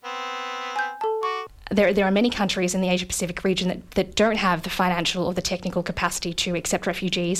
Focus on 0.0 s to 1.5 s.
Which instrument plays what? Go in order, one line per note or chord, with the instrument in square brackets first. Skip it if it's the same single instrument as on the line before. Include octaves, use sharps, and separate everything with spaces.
[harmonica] B3 C4
[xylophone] G#5 G6
A4 A5
[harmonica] F#4 D6 [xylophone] C#6